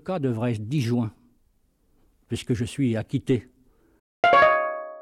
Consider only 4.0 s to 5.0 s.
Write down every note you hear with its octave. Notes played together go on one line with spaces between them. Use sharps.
F5
C#5
D#5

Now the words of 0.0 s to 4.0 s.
cas devraient être disjoints, puisque je suis acquitté.